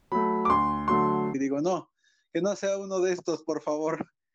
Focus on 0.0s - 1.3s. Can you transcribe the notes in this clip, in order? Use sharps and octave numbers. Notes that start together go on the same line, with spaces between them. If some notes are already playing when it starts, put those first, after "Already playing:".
F#3 A3 B5
D6
D2 C6
D3 F#3 A3 C6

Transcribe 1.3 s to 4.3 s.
y digo, no, que no sea uno de estos, por favor,